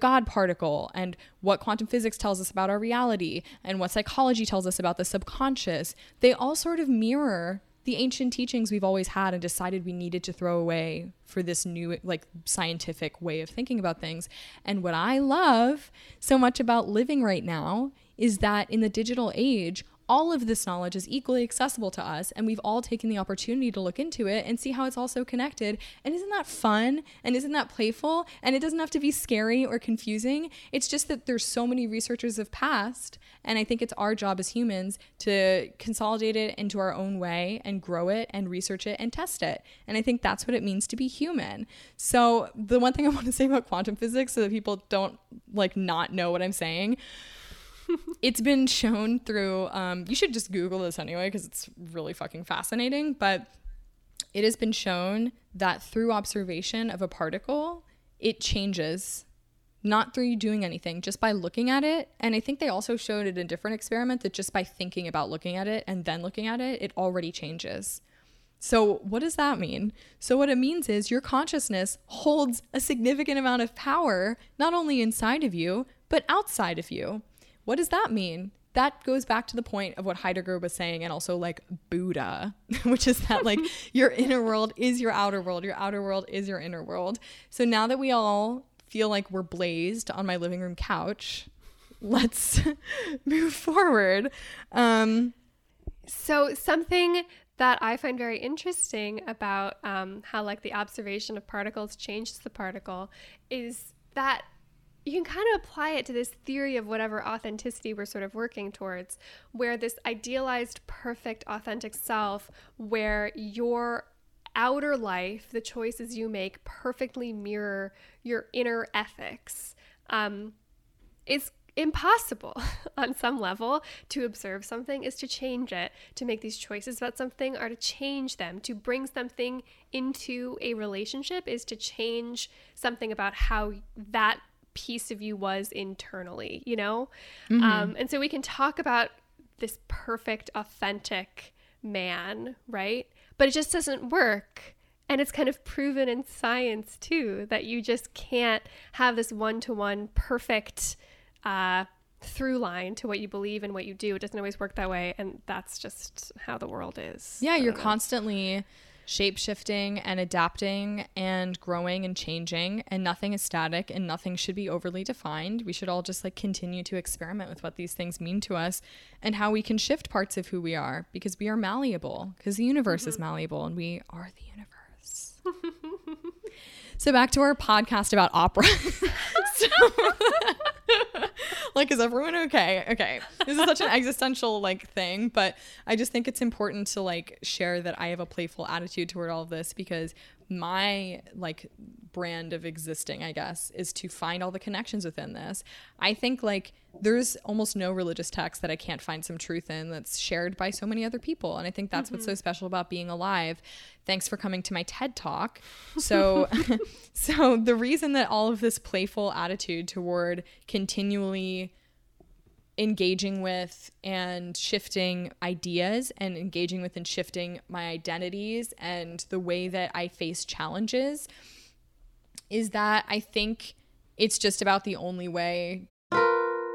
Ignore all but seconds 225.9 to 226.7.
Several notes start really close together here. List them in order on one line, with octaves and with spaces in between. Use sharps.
F4 B4 A#4